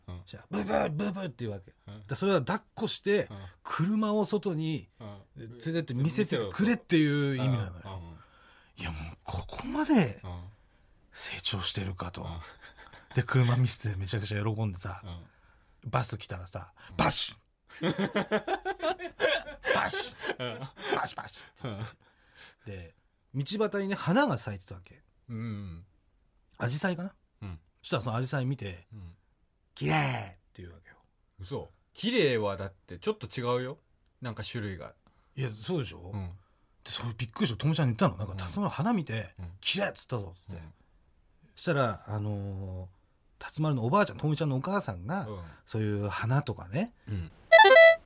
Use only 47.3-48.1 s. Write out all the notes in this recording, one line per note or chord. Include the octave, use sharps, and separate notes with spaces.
E5
A5
G4
C5
E5